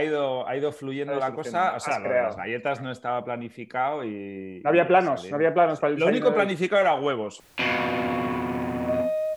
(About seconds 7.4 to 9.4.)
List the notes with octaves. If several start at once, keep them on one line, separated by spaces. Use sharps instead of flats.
F2 B2
D#5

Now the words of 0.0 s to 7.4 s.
ido, ha ido fluyendo la cosa. O sea, lo las galletas no estaba planificado y. No había planos, no había planos para el Lo único de planificado era huevos.